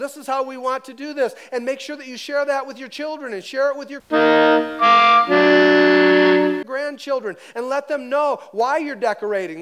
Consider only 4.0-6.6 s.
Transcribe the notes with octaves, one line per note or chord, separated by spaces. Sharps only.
A#3 D#4
F5 D6
F#3 D4